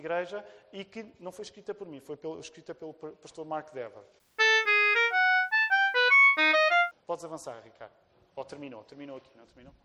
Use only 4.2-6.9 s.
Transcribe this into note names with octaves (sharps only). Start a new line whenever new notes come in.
A4
G#4
A#4
F#5
A5
G5
B4
C#6
D#4
D#5
F5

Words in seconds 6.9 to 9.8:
Podes avançar, Ricardo. Ou terminou? Terminou aqui, não terminou?